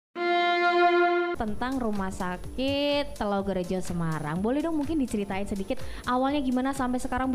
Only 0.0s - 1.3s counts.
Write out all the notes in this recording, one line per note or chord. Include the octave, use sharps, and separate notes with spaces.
F4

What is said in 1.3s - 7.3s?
tentang Rumah Sakit Telogorejo Semarang. Boleh dong mungkin diceritain sedikit awalnya gimana sampai sekarang